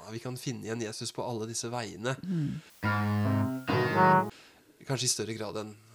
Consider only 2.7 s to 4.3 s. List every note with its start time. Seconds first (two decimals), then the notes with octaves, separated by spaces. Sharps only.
2.84 G#2 B5 F6
3.25 C3
3.69 G1 B2 D#3
3.90 A2 F#3 G#3 F#4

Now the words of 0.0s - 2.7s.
Vi kan finne igjen Jesus på alle disse veiene.